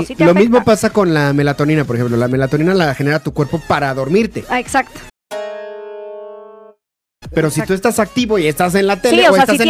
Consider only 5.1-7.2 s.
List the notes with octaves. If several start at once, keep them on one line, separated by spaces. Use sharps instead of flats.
G#3 A3 G#5 A#5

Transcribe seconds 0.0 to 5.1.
sí te lo afecta. mismo pasa con la melatonina, por ejemplo. La melatonina la genera tu cuerpo para dormirte. Ah, exacto.